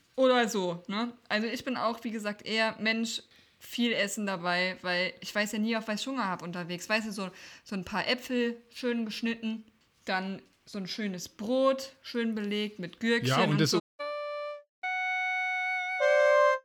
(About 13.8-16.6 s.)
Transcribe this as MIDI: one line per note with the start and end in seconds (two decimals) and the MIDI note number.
14.00 14.56 74
14.84 16.32 78
16.01 16.54 72
16.01 16.50 74
16.01 16.54 84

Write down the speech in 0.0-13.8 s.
oder so, ne? Also ich bin auch, wie gesagt, eher Mensch, viel Essen dabei, weil ich weiß ja nie, auf was ich Hunger habe unterwegs. Weißt du, so, so ein paar Äpfel schön geschnitten, dann so ein schönes Brot, schön belegt mit Gürkchen Ja, und das so.